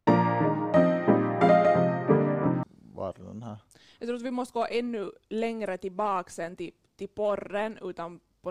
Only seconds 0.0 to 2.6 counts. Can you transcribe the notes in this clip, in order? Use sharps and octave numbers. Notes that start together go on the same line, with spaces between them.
A#2 F3 A#3 D4 A#5
D#3 G#3 D#4
F3 C4 D#4 D#5
A#2 G3 C4 D#4
F3 G#3 C4 F5
D#5
D#5
C3 F3 C4
D3 G3 A#3 D4
C3 F3 C4 D#4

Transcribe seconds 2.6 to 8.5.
var den här? jag tror att vi måste gå ännu längre tillbaka sen till, till porren, utan på